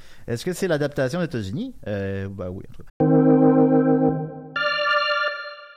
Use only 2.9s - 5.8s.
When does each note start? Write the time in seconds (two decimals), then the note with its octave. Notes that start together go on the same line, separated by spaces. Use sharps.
3.00 D#3 C4
4.56 D5 F6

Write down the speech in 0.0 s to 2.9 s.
Est-ce que c'est l'adaptation des États-Unis? Euh, ben oui.